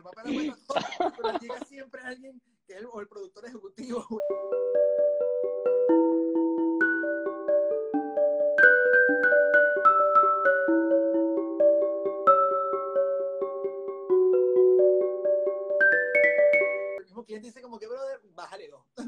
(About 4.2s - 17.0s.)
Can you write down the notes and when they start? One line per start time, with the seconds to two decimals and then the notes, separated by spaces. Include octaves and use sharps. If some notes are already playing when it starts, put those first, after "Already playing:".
Already playing: D5
4.30 G4
4.52 B4
4.75 D5
4.98 D5
5.21 B4
5.44 G4
5.66 B4
5.89 E4
6.12 E4
6.35 E4
6.58 E4
6.81 G4 F#6
7.03 D5
7.26 G4
7.48 D5
7.71 A4
7.94 D4
8.17 D5
8.40 D5
8.58 G6
8.63 B4 F#6
8.86 B4
8.93 G6
9.09 D4
9.23 F#6
9.32 D5
9.54 D5 F#6
9.76 G4
9.85 E6
10.00 D5
10.15 E6
10.23 G4
10.45 C#5 F#6
10.68 E4
10.91 C#5
11.14 E4
11.37 G4
11.60 D5
11.82 G4
12.06 G4
12.27 C#5 E6
12.51 G4
12.73 G4
12.96 C#5
13.20 G4
13.42 G4
13.64 G4
13.88 G4
14.10 F#4
14.33 B4
14.56 F#4
14.79 D5
15.01 G4
15.25 D5
15.46 G4
15.70 D5
15.81 G6
15.92 B4 A6
16.15 D5 C#7
16.24 B6
16.38 D5
16.53 C#7
16.61 G4